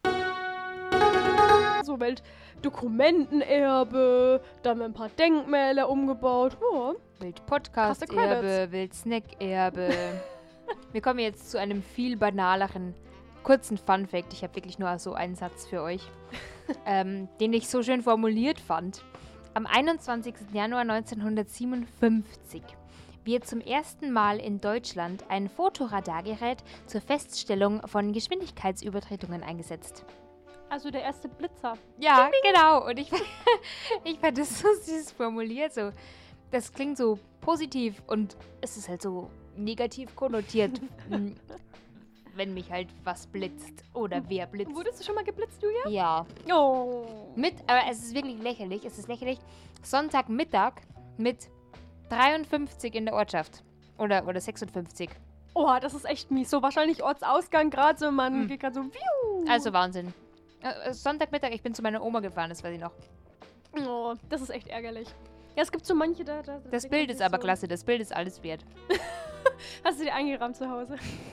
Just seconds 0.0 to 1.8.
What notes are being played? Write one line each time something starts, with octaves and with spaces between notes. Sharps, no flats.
F#4
F#4
G#4
F#4
F#4
G#4
G#4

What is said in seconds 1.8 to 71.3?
So Weltdokumentenerbe, dann ein paar Denkmäler umgebaut. Ja. Wild Krasse Podcast-Erbe, Wild Snack-Erbe. Wir kommen jetzt zu einem viel banaleren, kurzen Fun-Fact. Ich habe wirklich nur so einen Satz für euch, ähm, den ich so schön formuliert fand. Am 21. Januar 1957 wird zum ersten Mal in Deutschland ein Fotoradargerät zur Feststellung von Geschwindigkeitsübertretungen eingesetzt. Also der erste Blitzer. Ja, genau. Und ich, ich fand das so süß formuliert. So. Das klingt so positiv und es ist halt so negativ konnotiert, m, wenn mich halt was blitzt oder wer blitzt. Wurdest du schon mal geblitzt, Julia? Ja. Oh. Mit, aber es ist wirklich lächerlich. Es ist lächerlich. Sonntagmittag mit 53 in der Ortschaft. Oder, oder 56. Oh, das ist echt mies. So wahrscheinlich Ortsausgang gerade so, man Hm. geht gerade so, wiu. Also Wahnsinn. Äh, äh, Sonntagmittag, ich bin zu meiner Oma gefahren, das weiß ich noch. Oh, das ist echt ärgerlich. Ja, es gibt so manche da. da da Das Bild ist aber so, klasse, das Bild ist alles wert. Hast du dir eingerahmt zu Hause?